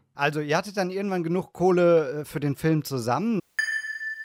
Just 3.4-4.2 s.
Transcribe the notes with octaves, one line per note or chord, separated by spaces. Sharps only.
A6